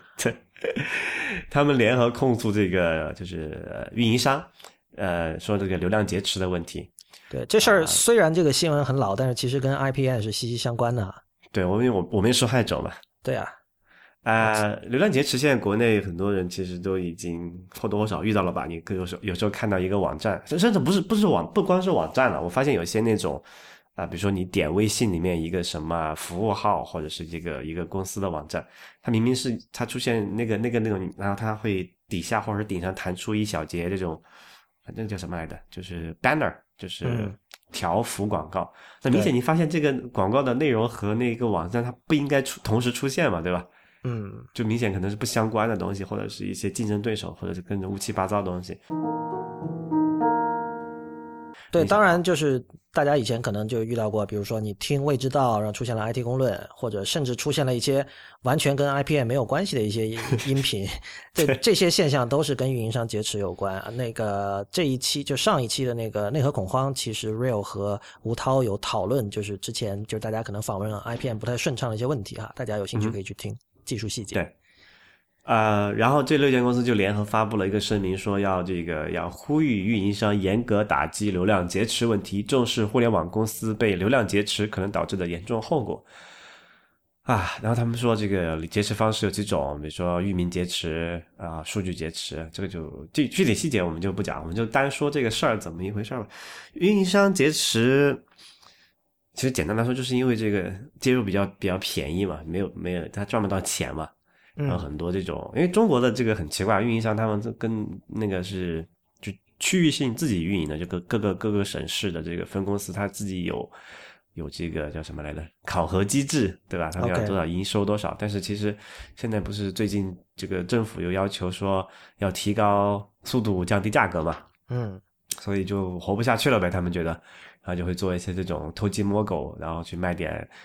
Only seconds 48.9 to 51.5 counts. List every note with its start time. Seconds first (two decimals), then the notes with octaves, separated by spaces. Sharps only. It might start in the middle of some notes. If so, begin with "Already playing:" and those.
Already playing: E3 D#4
49.03 A#3
49.32 F#4
49.62 E3
49.91 D#4
50.21 A#3